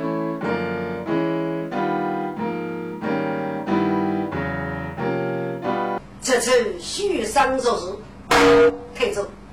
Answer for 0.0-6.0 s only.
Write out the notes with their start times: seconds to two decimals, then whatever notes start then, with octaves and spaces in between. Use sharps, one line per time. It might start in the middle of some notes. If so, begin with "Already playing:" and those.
Already playing: E3 A3 C#4 E4
0.41 F#2 D3 F3 A#3 D4
1.06 E3 G#3 C#4 E4
1.71 D#3 G3 B3 D4 F4
2.37 G#2 F3 A#3
3.01 G#2 D#3 G3 A#3 C#4
3.66 G2 D#3 G3 B3 E4
4.31 E2 C#3 F#3
4.97 C3 F3 A#3 C#4
5.62 B2 G3 B3 D4 F4